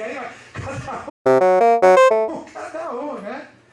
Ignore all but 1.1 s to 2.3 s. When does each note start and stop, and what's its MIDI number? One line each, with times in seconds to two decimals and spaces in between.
1.26 1.36 48
1.40 1.58 54
1.61 1.75 58
1.82 1.93 54
1.97 2.10 72
2.11 2.25 57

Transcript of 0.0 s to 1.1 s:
aí, cada